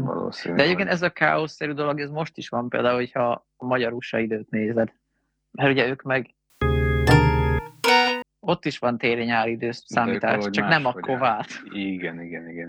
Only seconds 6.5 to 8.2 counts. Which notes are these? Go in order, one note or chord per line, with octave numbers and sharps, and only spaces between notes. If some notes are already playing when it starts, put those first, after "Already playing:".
D2 C3 G#4
B2 D3 D#3 A#4 A5
B3 A#4 F#5 A#5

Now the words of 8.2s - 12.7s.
ott is van téli-nyári időszámítás, csak nem akkor vált. Igen, igen, igen.